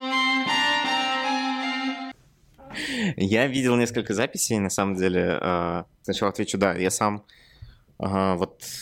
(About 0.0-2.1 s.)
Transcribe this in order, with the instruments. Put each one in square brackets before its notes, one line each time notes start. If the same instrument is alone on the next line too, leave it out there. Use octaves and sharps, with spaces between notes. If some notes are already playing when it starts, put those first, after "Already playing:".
Already playing: [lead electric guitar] C4
[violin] C6
[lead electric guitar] D4 [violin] A#5
[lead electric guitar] C4 [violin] A#5
[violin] G#5
F5